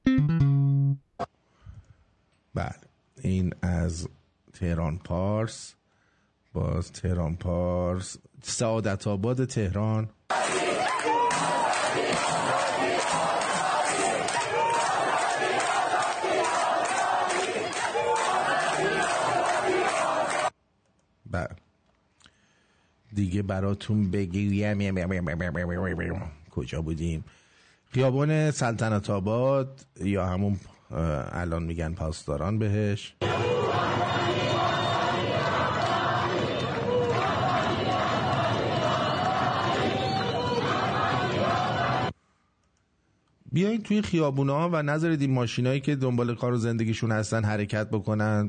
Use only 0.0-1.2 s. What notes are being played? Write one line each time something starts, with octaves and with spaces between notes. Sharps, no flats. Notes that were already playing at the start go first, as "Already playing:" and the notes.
C4
D3
E3
C#3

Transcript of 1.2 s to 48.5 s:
بله. این از تهران پارس. باز تهران پارس. سعادت آباد تهران. بله. دیگه براتون بگیم کجا بودیم؟ خیابان سلطنت آباد یا همون الان میگن پاسداران بهش. بیاین توی خیابونا و نذارید این ماشینایی که دنبال کار و زندگیشون هستن حرکت بکنن.